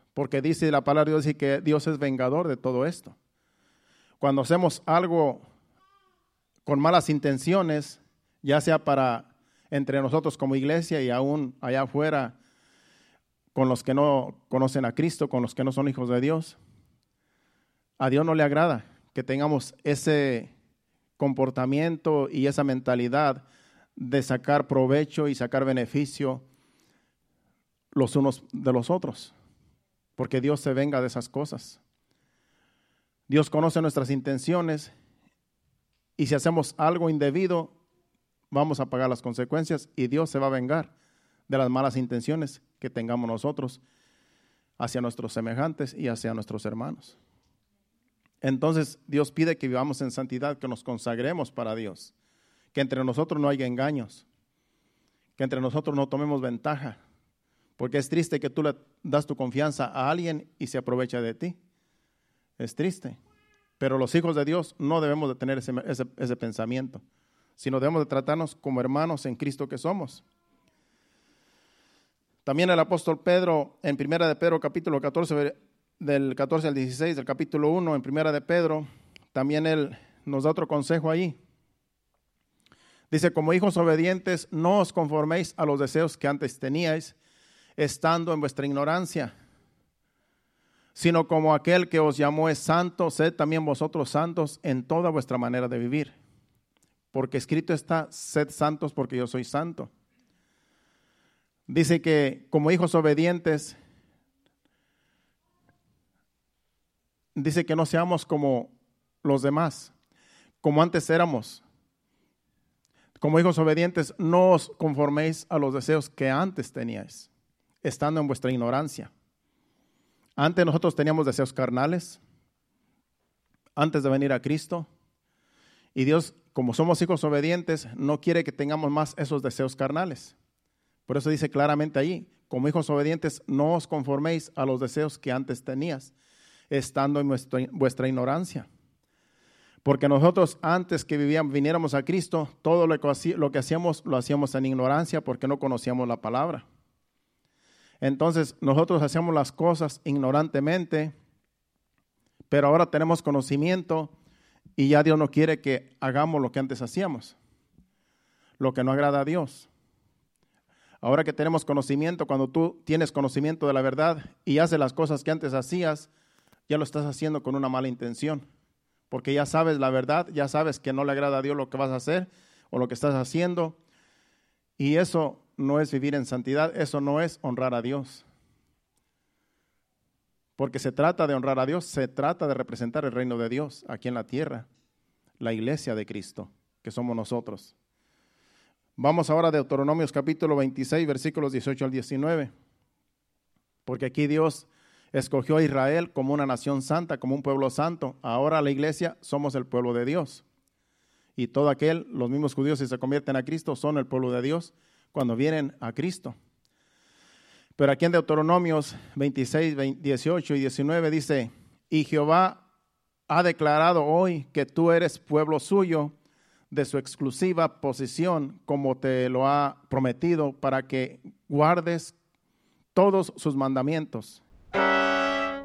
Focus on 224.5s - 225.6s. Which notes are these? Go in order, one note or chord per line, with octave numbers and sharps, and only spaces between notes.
G3 C#4 G4 A#4 E5 F#5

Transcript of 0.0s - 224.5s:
porque dice la palabra de Dios que Dios es vengador de todo esto. Cuando hacemos algo con malas intenciones, ya sea para entre nosotros como iglesia y aún allá afuera con los que no conocen a Cristo, con los que no son hijos de Dios. A Dios no le agrada que tengamos ese comportamiento y esa mentalidad de sacar provecho y sacar beneficio los unos de los otros, porque Dios se venga de esas cosas. Dios conoce nuestras intenciones y si hacemos algo indebido, vamos a pagar las consecuencias y Dios se va a vengar de las malas intenciones que tengamos nosotros hacia nuestros semejantes y hacia nuestros hermanos. Entonces Dios pide que vivamos en santidad, que nos consagremos para Dios, que entre nosotros no haya engaños, que entre nosotros no tomemos ventaja, porque es triste que tú le das tu confianza a alguien y se aprovecha de ti. Es triste. Pero los hijos de Dios no debemos de tener ese, ese pensamiento, sino debemos de tratarnos como hermanos en Cristo que somos. También el apóstol Pedro, en Primera de Pedro capítulo 14, del 14 al 16, del capítulo 1, en Primera de Pedro, también él nos da otro consejo ahí. Dice, como hijos obedientes, no os conforméis a los deseos que antes teníais, estando en vuestra ignorancia, sino como aquel que os llamó es santo, sed también vosotros santos en toda vuestra manera de vivir. Porque escrito está, sed santos porque yo soy santo. Dice que como hijos obedientes, dice que no seamos como los demás, como antes éramos. Como hijos obedientes, no os conforméis a los deseos que antes teníais, estando en vuestra ignorancia. Antes nosotros teníamos deseos carnales, antes de venir a Cristo. Y Dios, como somos hijos obedientes, no quiere que tengamos más esos deseos carnales. Por eso dice claramente ahí, como hijos obedientes, no os conforméis a los deseos que antes tenías, estando en vuestra, ignorancia. Porque nosotros antes que vivíamos, viniéramos a Cristo, todo lo que, lo que hacíamos lo hacíamos en ignorancia porque no conocíamos la palabra. Entonces nosotros hacíamos las cosas ignorantemente, pero ahora tenemos conocimiento y ya Dios no quiere que hagamos lo que antes hacíamos, lo que no agrada a Dios. Ahora que tenemos conocimiento, cuando tú tienes conocimiento de la verdad y haces las cosas que antes hacías, ya lo estás haciendo con una mala intención. Porque ya sabes la verdad, ya sabes que no le agrada a Dios lo que vas a hacer o lo que estás haciendo. Y eso no es vivir en santidad, eso no es honrar a Dios. Porque se trata de honrar a Dios, se trata de representar el reino de Dios aquí en la tierra, la iglesia de Cristo, que somos nosotros. Vamos ahora a Deuteronomios capítulo 26, versículos 18 al 19. Porque aquí Dios escogió a Israel como una nación santa, como un pueblo santo. Ahora la iglesia somos el pueblo de Dios. Y todo aquel, los mismos judíos si se convierten a Cristo, son el pueblo de Dios cuando vienen a Cristo. Pero aquí en Deuteronomios 26, 18 y 19 dice, y Jehová ha declarado hoy que tú eres pueblo suyo de su exclusiva posición, como te lo ha prometido, para que guardes todos sus mandamientos.